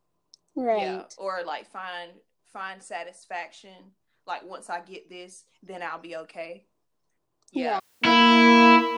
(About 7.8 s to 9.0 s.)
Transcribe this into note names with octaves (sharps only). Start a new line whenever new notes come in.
A#3 E4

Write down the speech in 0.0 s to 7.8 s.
right? Yeah, or like find find satisfaction like once I get this, then I'll be okay. Yeah, yeah.